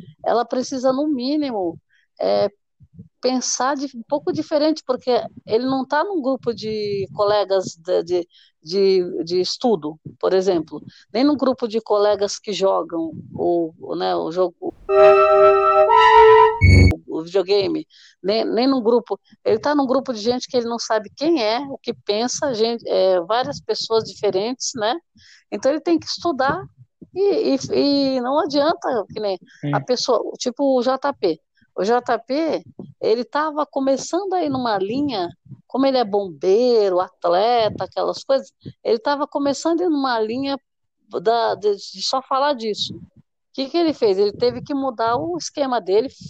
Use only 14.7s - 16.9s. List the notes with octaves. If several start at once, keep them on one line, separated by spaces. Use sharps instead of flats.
G4 D#5 E6
A4 A#5 B5
C#2 F#2 C#7